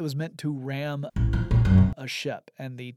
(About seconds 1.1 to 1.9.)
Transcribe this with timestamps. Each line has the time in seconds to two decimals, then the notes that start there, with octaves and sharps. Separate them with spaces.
1.16 A1
1.33 F3
1.51 A2
1.65 F#2
1.78 C3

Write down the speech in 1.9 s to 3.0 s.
a ship, and the